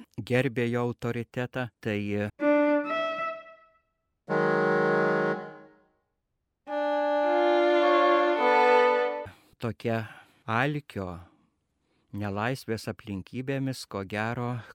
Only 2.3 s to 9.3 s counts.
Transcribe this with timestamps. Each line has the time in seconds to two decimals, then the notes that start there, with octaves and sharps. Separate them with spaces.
2.41 D4
2.87 E5
4.29 D#3 F#3 G#3
6.69 D4 G#5
7.27 F4
7.82 C#5
8.40 B3 A4 B4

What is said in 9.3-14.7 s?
tokia alkio nelaisvės aplinkybėmis, ko gero,